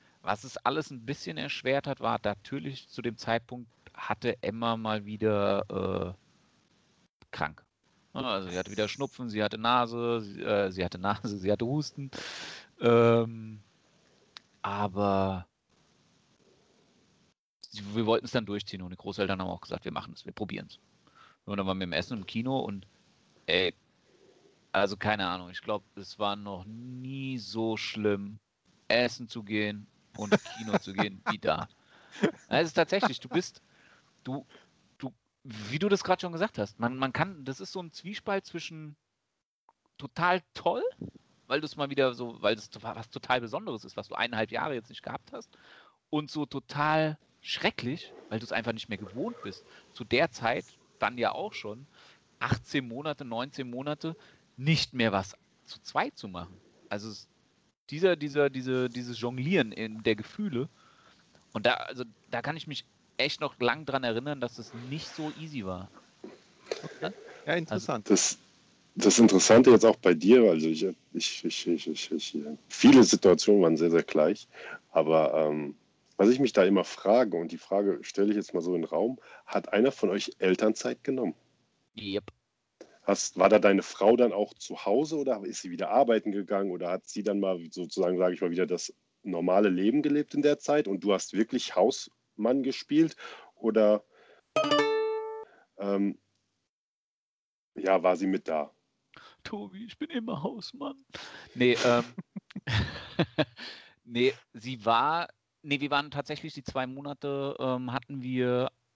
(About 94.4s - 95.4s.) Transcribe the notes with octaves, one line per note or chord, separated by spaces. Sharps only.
D#5
D4
D5
A4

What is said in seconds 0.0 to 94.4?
Was es alles ein bisschen erschwert hat, war natürlich zu dem Zeitpunkt hatte Emma mal wieder äh, krank. Also sie hatte wieder Schnupfen, sie hatte Nase, sie, äh, sie hatte Nase, sie hatte Husten. Ähm, aber wir wollten es dann durchziehen und die Großeltern haben auch gesagt, wir machen es, wir probieren es. Und dann waren wir im Essen im Kino und ey, also keine Ahnung, ich glaube, es war noch nie so schlimm, essen zu gehen und Kino zu gehen wie da. Es ist tatsächlich, du bist, du, du, wie du das gerade schon gesagt hast, man, man kann, das ist so ein Zwiespalt zwischen total toll, weil du es mal wieder so, weil es was total Besonderes ist, was du eineinhalb Jahre jetzt nicht gehabt hast, und so total schrecklich, weil du es einfach nicht mehr gewohnt bist. Zu der Zeit dann ja auch schon 18 Monate, 19 Monate nicht mehr was zu zweit zu machen. Also dieser, dieser, diese, dieses Jonglieren in der Gefühle. Und da, also da kann ich mich echt noch lang dran erinnern, dass es nicht so easy war. Okay. Ja, interessant. Also, das, das Interessante jetzt auch bei dir, also ich, ich, ich, ich, ich, ich viele Situationen waren sehr, sehr gleich, aber ähm, was ich mich da immer frage, und die Frage stelle ich jetzt mal so in den Raum, hat einer von euch Elternzeit genommen? Yep. Hast, war da deine Frau dann auch zu Hause oder ist sie wieder arbeiten gegangen oder hat sie dann mal sozusagen, sage ich mal, wieder das normale Leben gelebt in der Zeit und du hast wirklich Hausmann gespielt oder